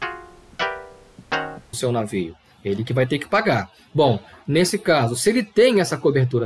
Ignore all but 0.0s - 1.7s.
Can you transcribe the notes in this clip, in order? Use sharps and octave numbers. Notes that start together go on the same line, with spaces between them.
F4 F#4 G#4
G4 A#4 B4 D5 E5 F#5
D#3 C#4 F#4 C5 F#5 A#5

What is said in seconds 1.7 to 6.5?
seu navio. Ele que vai ter que pagar. Bom, nesse caso, se ele tem essa cobertura